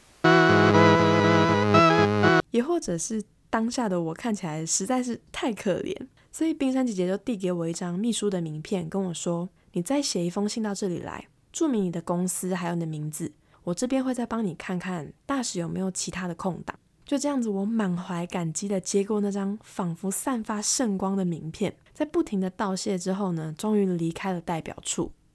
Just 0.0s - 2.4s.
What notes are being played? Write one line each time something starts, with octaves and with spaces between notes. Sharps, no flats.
E3 F#4
G#2
E3 B4
G#2
E3
G#2
E3 E5
G#4
G#2
E3 F#4